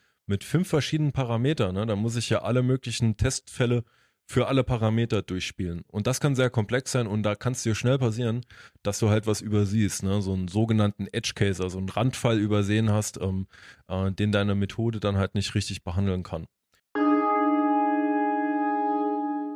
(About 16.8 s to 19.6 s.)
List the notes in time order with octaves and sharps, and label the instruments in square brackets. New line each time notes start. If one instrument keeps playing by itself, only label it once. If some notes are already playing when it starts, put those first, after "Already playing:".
[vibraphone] D4 D#4 D#5 [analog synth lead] G#4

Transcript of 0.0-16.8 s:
mit fünf verschiedenen Parametern, ne, dann muss ich ja alle möglichen Testfälle für alle Parameter durchspielen. Und das kann sehr komplex sein und da kann es dir schnell passieren, dass du halt was übersiehst, ne? so einen sogenannten Edge Case, also einen Randfall übersehen hast, ähm, äh, den deine Methode dann halt nicht richtig behandeln kann.